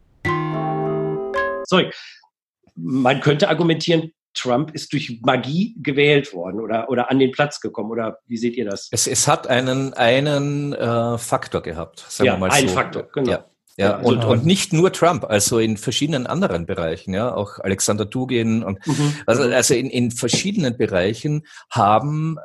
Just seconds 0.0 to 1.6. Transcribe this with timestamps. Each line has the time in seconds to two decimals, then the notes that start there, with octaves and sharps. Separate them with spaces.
0.25 D#3 F4 C6 B6
0.51 C3 A3
0.82 E4 G#4
1.34 C#5 C6 G#6